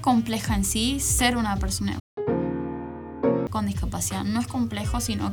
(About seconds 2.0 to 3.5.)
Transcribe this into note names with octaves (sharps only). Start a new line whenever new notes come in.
G#4
D#2 C#3 F3 A#4
C3 F3 A#3 C#4 A#4 C#5